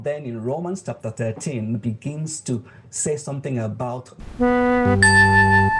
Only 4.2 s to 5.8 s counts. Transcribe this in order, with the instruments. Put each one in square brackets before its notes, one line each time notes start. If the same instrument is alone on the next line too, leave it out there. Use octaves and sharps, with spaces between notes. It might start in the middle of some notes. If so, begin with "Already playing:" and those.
[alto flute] B3
[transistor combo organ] G2
[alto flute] A5 [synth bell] A6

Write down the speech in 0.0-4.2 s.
then in Romans chapter 13 begins to say something about